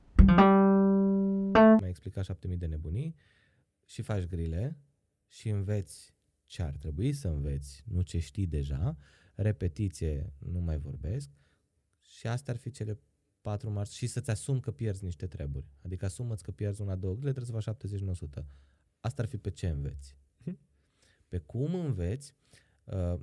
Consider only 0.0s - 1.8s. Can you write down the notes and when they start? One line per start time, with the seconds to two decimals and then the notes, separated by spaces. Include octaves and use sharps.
0.19 G3
0.28 F3
0.38 G3
1.55 A3